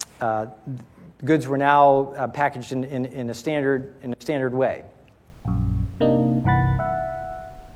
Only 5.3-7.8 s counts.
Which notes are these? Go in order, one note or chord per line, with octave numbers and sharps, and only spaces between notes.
A#1 F#2
C3 A#3 D4 D#4
G1 C2 E3 F#5 B5 A6
E5 F#5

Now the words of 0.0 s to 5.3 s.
uh, goods were now uh, packaged in, in, in, a standard, in a standard way.